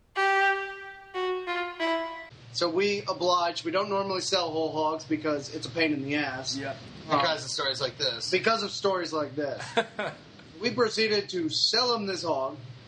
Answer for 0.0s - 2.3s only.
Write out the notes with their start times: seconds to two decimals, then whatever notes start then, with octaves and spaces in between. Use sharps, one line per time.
0.16 G4
1.15 F#4
1.47 F4
1.80 E4